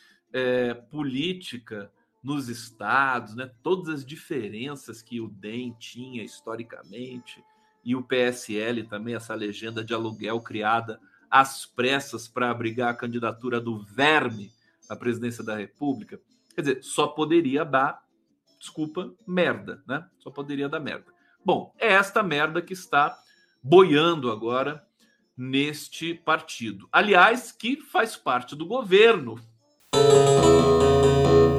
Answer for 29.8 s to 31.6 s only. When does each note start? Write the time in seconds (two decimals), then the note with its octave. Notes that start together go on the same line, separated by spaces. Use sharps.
29.93 C#3 A4
30.10 C#3 G#4
30.27 G#4
30.37 E2
30.43 E4
30.59 E2
30.81 C#3
31.03 C#3
31.25 E2